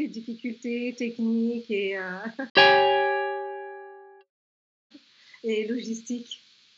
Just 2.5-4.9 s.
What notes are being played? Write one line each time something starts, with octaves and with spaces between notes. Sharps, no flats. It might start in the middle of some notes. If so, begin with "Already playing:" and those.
G4 C#5 G5 G#5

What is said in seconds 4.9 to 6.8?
et logistiques.